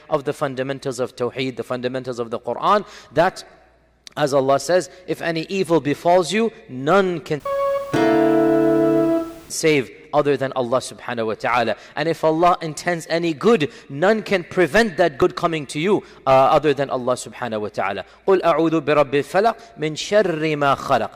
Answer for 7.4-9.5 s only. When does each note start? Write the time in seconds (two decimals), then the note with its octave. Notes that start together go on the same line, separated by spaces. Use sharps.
7.45 C#5
7.93 D3 A#3 E4